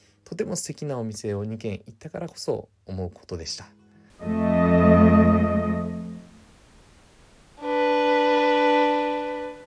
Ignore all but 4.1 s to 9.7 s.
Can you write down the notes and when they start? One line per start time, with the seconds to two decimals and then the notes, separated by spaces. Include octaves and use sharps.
4.22 F2 A3 D#5
7.63 D4 B4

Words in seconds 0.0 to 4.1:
とても素敵なお店を2軒行ったからこそ思うことでした。